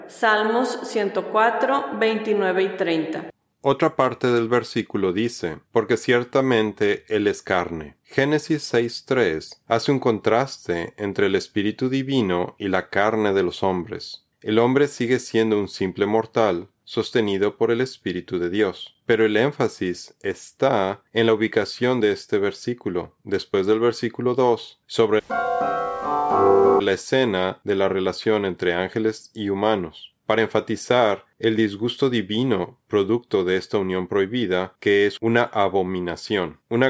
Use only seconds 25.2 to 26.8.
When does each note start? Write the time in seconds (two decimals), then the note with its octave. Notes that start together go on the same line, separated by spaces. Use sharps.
25.30 C5 C#5 F5 F#5
25.61 D#5 E5 G5
26.02 D3 D5
26.30 G2 A#2 D#3 E4
26.63 D3 B3 C#5